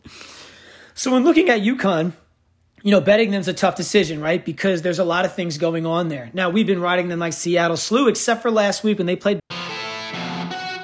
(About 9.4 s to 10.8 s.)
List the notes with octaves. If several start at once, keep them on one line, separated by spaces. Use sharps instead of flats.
F3 B3
E4 A4
F2 B2
F#4 F#5